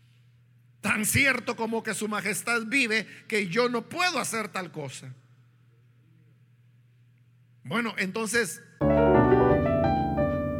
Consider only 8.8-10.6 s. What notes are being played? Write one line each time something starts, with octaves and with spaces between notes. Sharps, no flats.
D2 D3 C#5
E5
A#4
F#4
B1 B2 D4
F#4
G4
B4
F#1 E2 D3 D5
E5
D2 C#3 E3 G5
F#1 E2 D3 D5